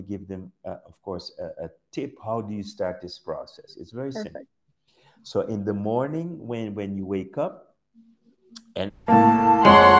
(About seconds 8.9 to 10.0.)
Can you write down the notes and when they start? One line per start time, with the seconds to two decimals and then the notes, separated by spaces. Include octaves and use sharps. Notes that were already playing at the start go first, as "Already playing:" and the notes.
9.08 A2 A#3 A5
9.65 F2 G#3 C#5 F#5 C6 F#7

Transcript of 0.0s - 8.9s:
give them, uh, of course, a, a, tip. How do you start this process? It's very Perfect. simple. So in the morning, when when you wake up, and